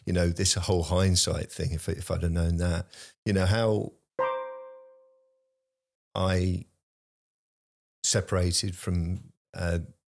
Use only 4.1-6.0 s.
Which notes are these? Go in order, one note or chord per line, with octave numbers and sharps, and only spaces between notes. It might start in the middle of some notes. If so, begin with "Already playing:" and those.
C5 A#5 B5 D6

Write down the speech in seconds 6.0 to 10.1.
I separated from uh,